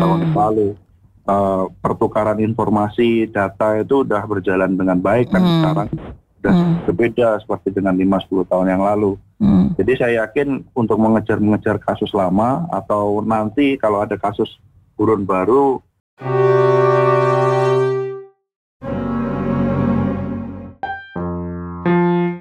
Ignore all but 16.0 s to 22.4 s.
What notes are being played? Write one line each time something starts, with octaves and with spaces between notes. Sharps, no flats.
C3 F#4 G4 D5
F#1 G2 A#3 C4 C#4
G5
F2
F3